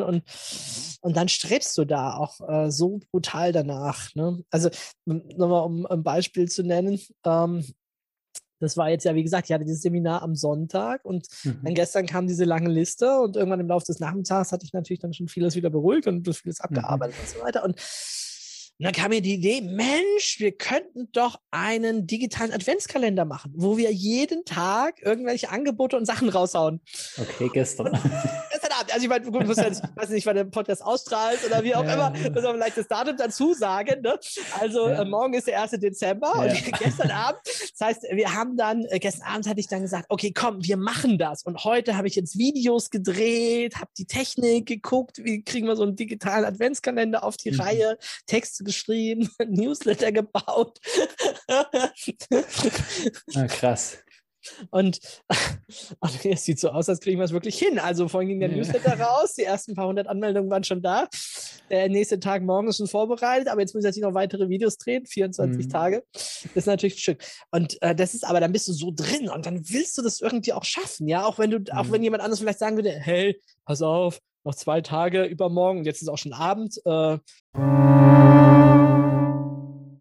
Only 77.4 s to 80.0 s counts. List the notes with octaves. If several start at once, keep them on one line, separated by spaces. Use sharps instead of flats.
C#3 D4